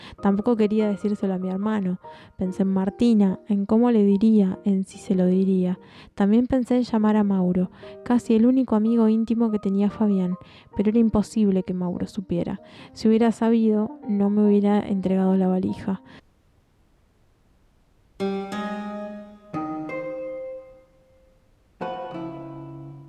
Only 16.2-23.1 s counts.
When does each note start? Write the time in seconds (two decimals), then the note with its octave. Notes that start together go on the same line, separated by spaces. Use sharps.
18.20 G3
18.52 G#3 D#5
19.54 D#3
19.89 C5
21.81 F3 F#4 B4
22.11 C#2 E4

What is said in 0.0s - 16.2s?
Tampoco quería decírselo a mi hermano. Pensé en Martina, en cómo le diría, en si se lo diría. También pensé en llamar a Mauro, casi el único amigo íntimo que tenía Fabián, pero era imposible que Mauro supiera. Si hubiera sabido, no me hubiera entregado la valija.